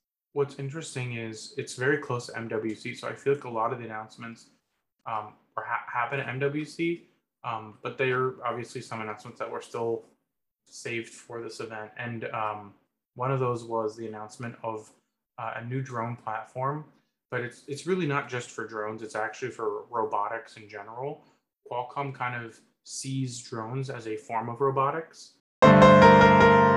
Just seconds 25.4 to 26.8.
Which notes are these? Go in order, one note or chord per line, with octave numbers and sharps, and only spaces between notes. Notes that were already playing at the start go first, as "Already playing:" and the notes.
G2 D3 A3 C5
C5
A#4
A#4
A#4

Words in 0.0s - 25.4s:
what's interesting is it's very close to MWC. So I feel like a lot of the announcements um, are ha- happen at MWC. Um, but there are obviously some announcements that were still saved for this event. And um, one of those was the announcement of uh, a new drone platform. But it's it's really not just for drones. It's actually for robotics in general. Qualcomm kind of sees drones as a form of robotics.